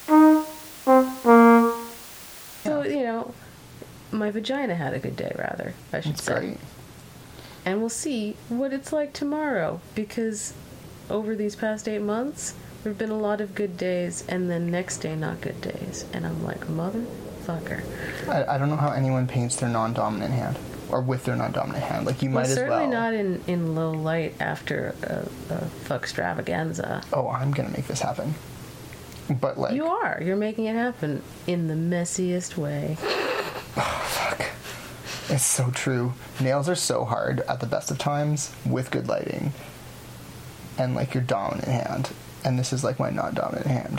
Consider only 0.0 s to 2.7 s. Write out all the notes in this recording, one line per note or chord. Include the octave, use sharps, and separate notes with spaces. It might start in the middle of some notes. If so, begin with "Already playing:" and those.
D#4
C4
A#3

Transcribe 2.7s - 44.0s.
So, you know, my vagina had a good day, rather, I should It's say. great. and we'll see what it's like tomorrow because over these past eight months there have been a lot of good days and then next day not good days and i'm like motherfucker I, I don't know how anyone paints their non-dominant hand or with their non-dominant hand. Like you well might as certainly well. not in, in low light after a, a fuck extravaganza oh, I'm gonna make this happen. But like, you are you're making it happen in the messiest way oh, fuck, it's so true. Nails are so hard at the best of times with good lighting, and like your dominant hand. And this is like my non-dominant hand,